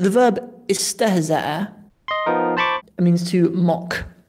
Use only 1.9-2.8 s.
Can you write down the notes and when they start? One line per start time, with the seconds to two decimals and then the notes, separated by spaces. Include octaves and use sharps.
2.08 D#5 C6
2.26 F3 B3 D#4 A#4
2.57 C5 A5 B5 C#6 D6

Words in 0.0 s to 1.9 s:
The verb استهزأ